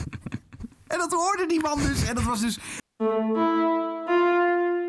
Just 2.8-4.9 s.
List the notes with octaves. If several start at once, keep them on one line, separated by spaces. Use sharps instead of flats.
A3
E4
F4